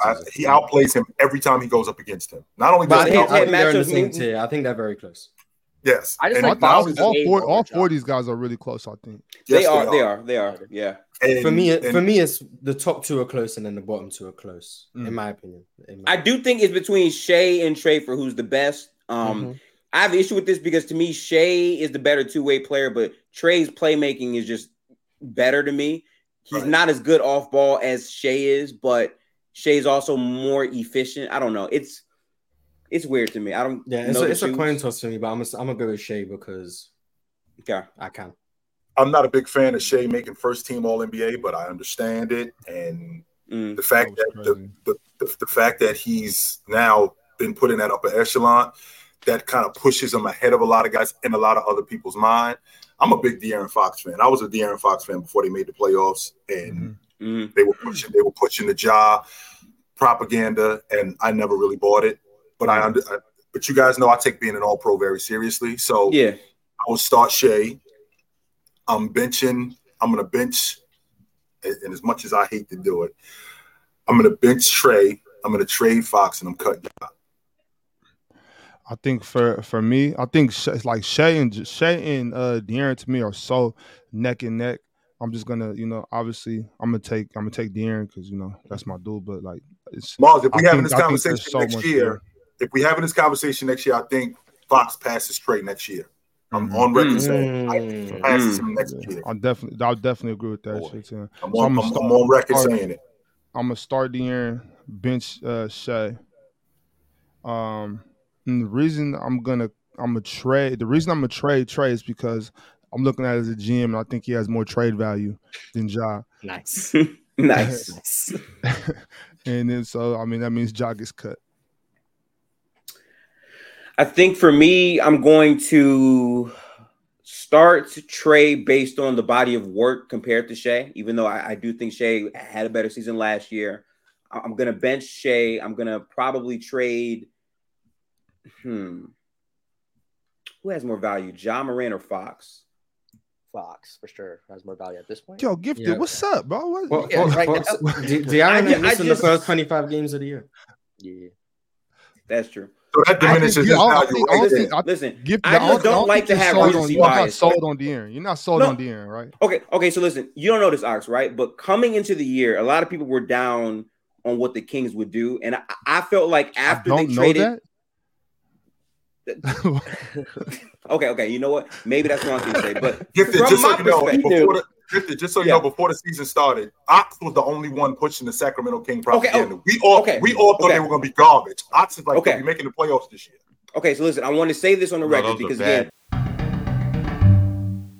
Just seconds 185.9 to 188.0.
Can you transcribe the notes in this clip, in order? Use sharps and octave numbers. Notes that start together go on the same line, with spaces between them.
C3
C3
D#3
D3
C3
D3
D#3
D#3
D3
G2